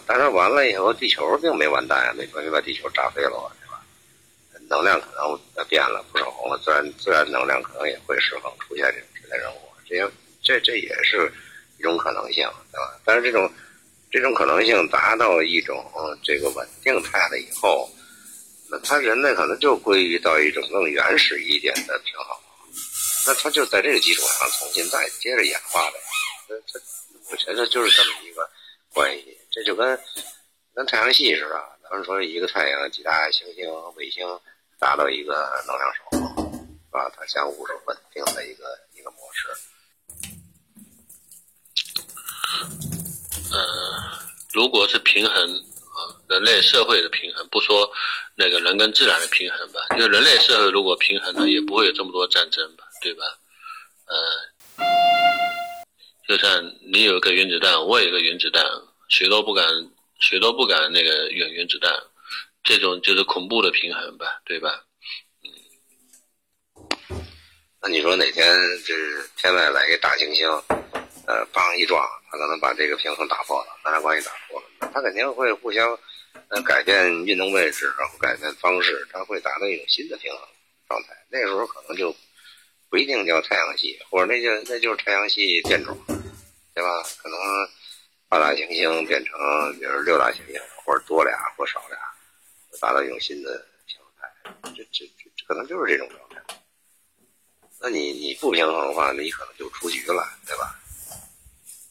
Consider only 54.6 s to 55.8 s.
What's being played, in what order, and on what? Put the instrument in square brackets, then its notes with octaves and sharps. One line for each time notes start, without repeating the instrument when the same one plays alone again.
[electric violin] F5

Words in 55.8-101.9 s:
就像你有一个原子弹，我有一个原子弹，谁都不敢，谁都不敢那个用原子弹，这种就是恐怖的平衡吧，对吧？嗯。那你说哪天这天外来一大行星，呃，梆一撞，它可能把这个平衡打破了，大家关系打破了，它肯定会互相。改变运动位置，然后改变方式，它会达到一种新的平衡状态。那时候可能就不一定叫太阳系，或者那就那就是太阳系变种，对吧？可能八大行星变成比如六大行星，或者多俩或少俩，达到一种新的平衡态。这这这可能就是这种状态。那你你不平衡的话，你可能就出局了，对吧？